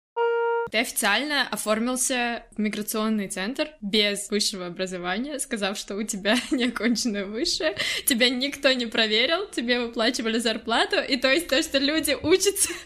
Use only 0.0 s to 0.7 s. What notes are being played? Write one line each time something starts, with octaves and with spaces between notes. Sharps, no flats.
A#4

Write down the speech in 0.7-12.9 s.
Ты официально оформился в миграционный центр без высшего образования, сказав, что у тебя неоконченное высшее, тебя никто не проверил, тебе выплачивали зарплату, и то есть то, что люди учатся